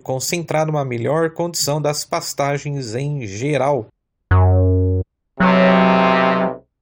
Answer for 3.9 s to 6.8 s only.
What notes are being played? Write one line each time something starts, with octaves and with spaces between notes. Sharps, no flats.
F#2
B1 C3 F#3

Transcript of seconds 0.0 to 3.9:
concentrar uma melhor condição das pastagens em geral.